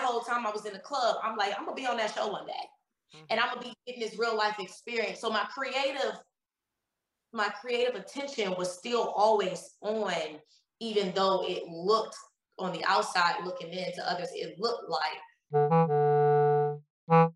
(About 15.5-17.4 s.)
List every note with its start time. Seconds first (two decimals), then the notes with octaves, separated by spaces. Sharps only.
15.53 D3
15.70 E3
15.88 D3
17.10 E3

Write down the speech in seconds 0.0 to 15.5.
whole time I was in the club, I'm like, I'm gonna be on that show one day. Mm-hmm. And I'm gonna be getting this real life experience. So my creative, my creative attention was still always on, even though it looked on the outside looking in to others, it looked like